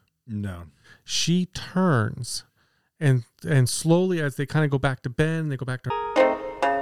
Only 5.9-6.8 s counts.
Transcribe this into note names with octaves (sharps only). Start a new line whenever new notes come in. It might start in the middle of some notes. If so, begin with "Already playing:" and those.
Already playing: G#4 A#4
A3 C4 D#4
C#3